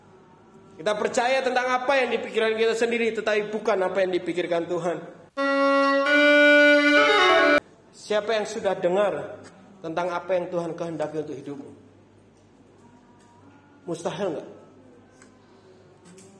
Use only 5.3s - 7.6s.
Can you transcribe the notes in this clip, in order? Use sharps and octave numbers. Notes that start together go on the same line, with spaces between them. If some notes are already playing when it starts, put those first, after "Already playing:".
C#4
D4
A4
G#4
F#4
E4
D4